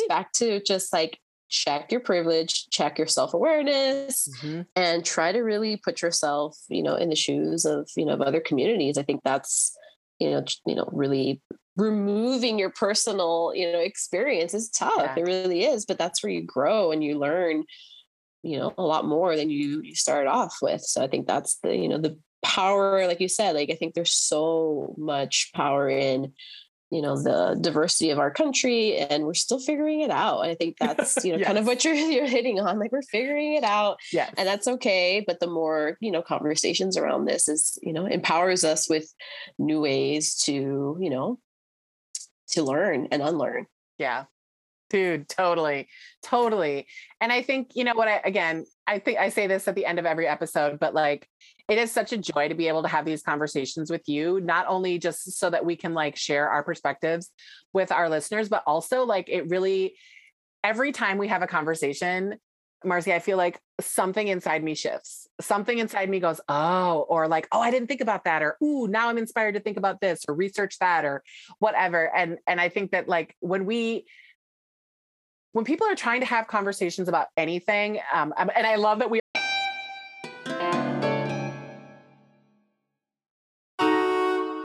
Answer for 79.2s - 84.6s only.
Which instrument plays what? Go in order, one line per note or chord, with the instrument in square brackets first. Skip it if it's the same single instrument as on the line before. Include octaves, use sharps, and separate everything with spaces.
[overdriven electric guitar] G5
[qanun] B4
C4 E4
[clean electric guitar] F4 C5
[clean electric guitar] C#2 [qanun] B3 D4 B4
[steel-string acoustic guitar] A4 C#5 D5
G5 G#5
[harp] D#4 A4 A#5 [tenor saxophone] F#4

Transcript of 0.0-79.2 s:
it's back to just like check your privilege check your self-awareness mm-hmm. and try to really put yourself you know in the shoes of you know of other communities i think that's you know you know really removing your personal you know experience is tough yeah. it really is but that's where you grow and you learn you know a lot more than you you started off with so i think that's the you know the power like you said like i think there's so much power in you know the diversity of our country and we're still figuring it out and i think that's you know yes. kind of what you're you're hitting on like we're figuring it out yeah and that's okay but the more you know conversations around this is you know empowers us with new ways to you know to learn and unlearn. Yeah. Dude, totally. Totally. And I think, you know what I again, I think I say this at the end of every episode, but like it is such a joy to be able to have these conversations with you, not only just so that we can like share our perspectives with our listeners, but also like it really every time we have a conversation, Marcy, I feel like something inside me shifts. Something inside me goes, oh, or like, oh, I didn't think about that, or ooh, now I'm inspired to think about this, or research that, or whatever. And and I think that like when we when people are trying to have conversations about anything, um, and I love that we